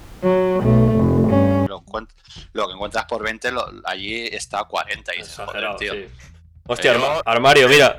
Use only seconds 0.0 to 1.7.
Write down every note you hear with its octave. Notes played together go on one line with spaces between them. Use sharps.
F#3
B1 A3
F1
G2 C#4